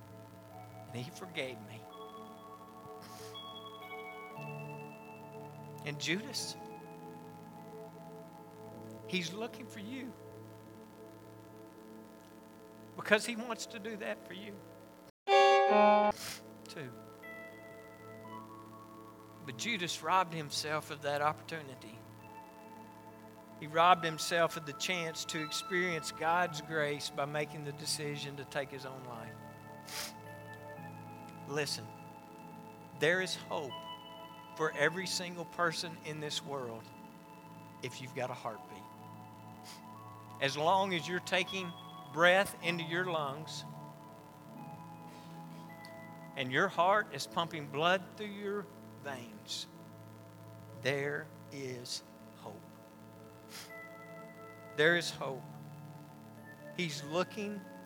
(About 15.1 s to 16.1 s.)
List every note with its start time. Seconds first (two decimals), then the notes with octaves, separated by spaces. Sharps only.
15.28 G4 C#5
15.67 G#3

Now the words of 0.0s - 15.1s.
And he forgave me. And Judas, he's looking for you because he wants to do that for you